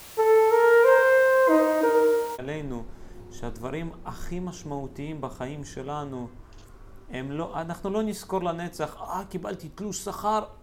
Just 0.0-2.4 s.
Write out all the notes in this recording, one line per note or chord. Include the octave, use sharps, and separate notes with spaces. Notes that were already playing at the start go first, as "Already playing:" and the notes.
A4
A#4
C5
D#4
A#4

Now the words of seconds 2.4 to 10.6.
אלינו, שהדברים הכי משמעותיים בחיים שלנו, הם לא, אנחנו לא נזכור לנצח, אה, קיבלתי תלוש שכר,